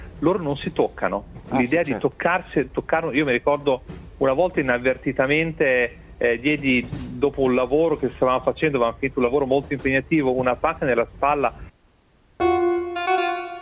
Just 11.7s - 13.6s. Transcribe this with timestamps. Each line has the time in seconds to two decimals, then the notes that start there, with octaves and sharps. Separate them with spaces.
12.40 F4 F#4
12.96 F4
13.07 F#4
13.18 F4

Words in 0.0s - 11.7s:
loro non si toccano. Ah, L'idea sì, di certo. toccarsi, toccare, io mi ricordo una volta inavvertitamente eh, diedi dopo un lavoro che stavamo facendo, avevamo finito un lavoro molto impegnativo, una pacca nella spalla